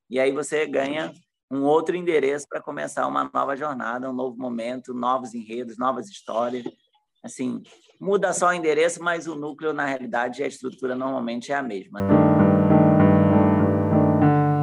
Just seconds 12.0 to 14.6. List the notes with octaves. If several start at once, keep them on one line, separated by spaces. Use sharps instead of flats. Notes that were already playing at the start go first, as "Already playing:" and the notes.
Already playing: G2
D#3 A3 D4
G2
D#3 A3 D4
G2
D#3 A3 D4
G2
D#3 A3 D4
D3